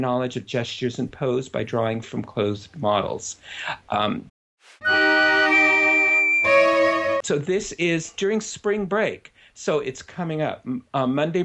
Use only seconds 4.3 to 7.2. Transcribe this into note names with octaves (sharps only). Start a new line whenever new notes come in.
D#4 G4 D#5 F#6
D7
E4 C#5 D#5